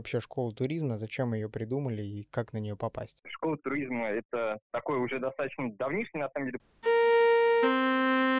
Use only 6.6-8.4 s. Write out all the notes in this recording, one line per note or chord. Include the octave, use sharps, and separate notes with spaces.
A#4
C4